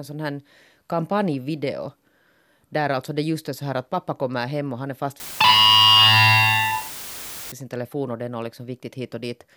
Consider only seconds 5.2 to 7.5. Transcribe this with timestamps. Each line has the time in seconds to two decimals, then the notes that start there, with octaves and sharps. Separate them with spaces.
5.41 A5 B5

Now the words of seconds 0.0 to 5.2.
sån här kampanjvideo. Där alltså det just är så här att pappa kommer hem och han är fast